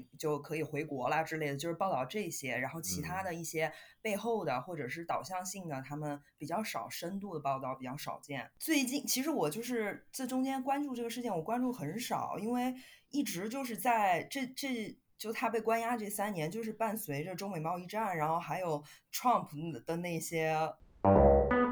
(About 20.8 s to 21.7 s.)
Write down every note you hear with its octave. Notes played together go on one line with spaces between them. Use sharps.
G2
C#2
B3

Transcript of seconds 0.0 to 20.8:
就可以回国啦之类的，就是报道这些，然后其他的一些背后的或者是导向性的，他们比较少深度的报道，比较少见。最近其实我就是这中间关注这个事件，我关注很少，因为。一直就是在这这就他被关押这三年，就是伴随着中美贸易战，然后还有 Trump 的那些